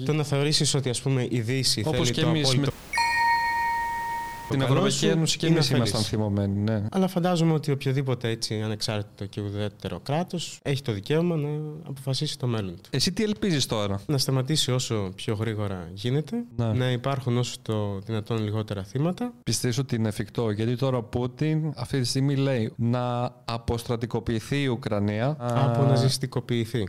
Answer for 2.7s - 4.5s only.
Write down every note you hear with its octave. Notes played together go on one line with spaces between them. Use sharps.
A#5 A#6 C#7